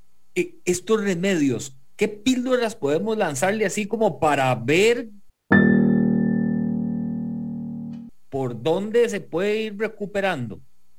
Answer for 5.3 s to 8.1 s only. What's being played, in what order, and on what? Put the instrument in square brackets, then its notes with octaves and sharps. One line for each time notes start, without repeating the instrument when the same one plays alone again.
[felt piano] D#1 A6